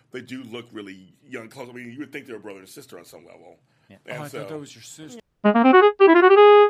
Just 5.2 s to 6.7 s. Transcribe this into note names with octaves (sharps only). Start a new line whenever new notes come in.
G#3
A#3
C4
F#4
G#4
G4
E4
F4
F#4
G4
G#4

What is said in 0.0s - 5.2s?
They do look really young, close. I mean, you would think they're brother and sister on some level. Yeah. And oh, I so- thought that was your sister.